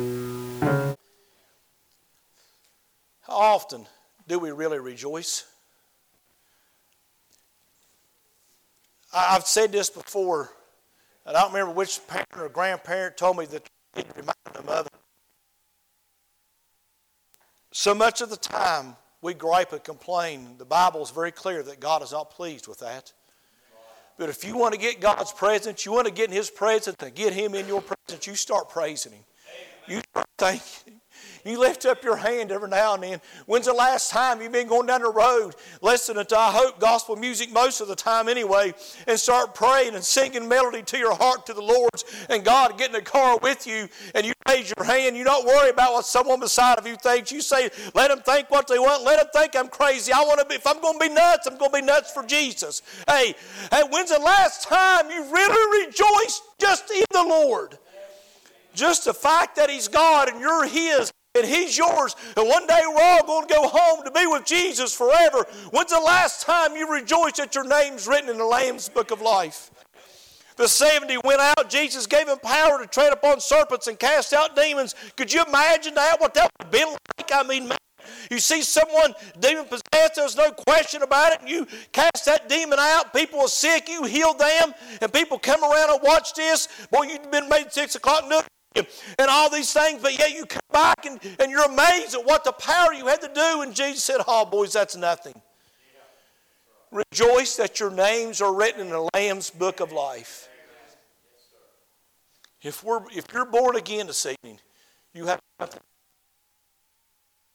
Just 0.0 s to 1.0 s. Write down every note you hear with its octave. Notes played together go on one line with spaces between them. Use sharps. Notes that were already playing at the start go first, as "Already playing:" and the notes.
Already playing: B2
D3
C#3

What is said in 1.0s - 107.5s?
How often do we really rejoice? I've said this before, and I don't remember which parent or grandparent told me that it reminded them of it. So much of the time we gripe and complain. The Bible is very clear that God is not pleased with that. But if you want to get God's presence, you want to get in His presence and get Him in your presence, you start praising Him. You start thanking Him. You lift up your hand every now and then. When's the last time you've been going down the road listening to, I hope, gospel music most of the time anyway, and start praying and singing melody to your heart to the Lord's and God get in the car with you and you raise your hand. You don't worry about what someone beside of you thinks. You say, let them think what they want. Let them think I'm crazy. I want to be, if I'm going to be nuts, I'm going to be nuts for Jesus. Hey, hey, when's the last time you really rejoiced just in the Lord? Just the fact that He's God and you're His and He's yours. And one day we're all going to go home to be with Jesus forever. When's the last time you rejoiced that your name's written in the Lamb's Book of Life? The 70 went out. Jesus gave them power to tread upon serpents and cast out demons. Could you imagine that? What that would have been like? I mean, man, You see someone demon possessed, there's no question about it, and you cast that demon out. People are sick, you heal them, and people come around and watch this. Boy, you've been made six o'clock noon and all these things, but yet you come back and, and you're amazed at what the power you had to do. And Jesus said, Oh, boys, that's nothing. Rejoice that your names are written in the Lamb's book of life. If, we're, if you're born again this evening, you have nothing.